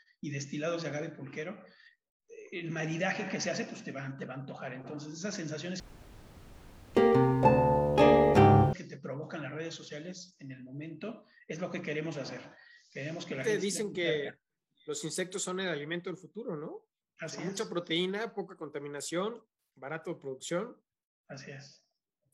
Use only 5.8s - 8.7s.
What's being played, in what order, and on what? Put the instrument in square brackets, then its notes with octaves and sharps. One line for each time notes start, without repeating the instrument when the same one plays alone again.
[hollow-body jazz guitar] A#3 [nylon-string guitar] G4 A#4
[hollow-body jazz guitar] C3
[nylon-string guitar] D2 A5
[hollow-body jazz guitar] A#3 D4 G#4
C#2 G#2 G4